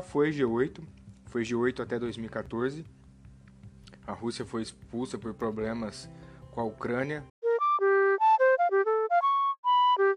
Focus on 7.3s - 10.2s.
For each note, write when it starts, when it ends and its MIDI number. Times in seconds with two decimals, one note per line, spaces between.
7.43 7.59 70
7.60 7.79 86
7.80 8.18 67
8.20 8.35 81
8.39 8.55 72
8.58 8.68 77
8.71 8.84 67
8.85 9.06 69
9.10 9.19 77
9.22 9.51 85
9.65 9.97 83
9.98 10.11 67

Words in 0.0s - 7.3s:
foi G8, foi G8 até 2014 a Rússia foi expulsa por problemas com a Ucrânia.